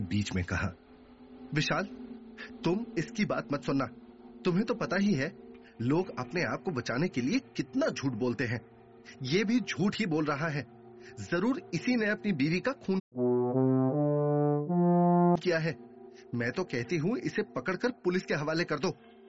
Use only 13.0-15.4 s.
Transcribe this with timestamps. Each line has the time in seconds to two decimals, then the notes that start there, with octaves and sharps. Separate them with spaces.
13.15 B2
13.53 C3
13.91 D3
14.68 F3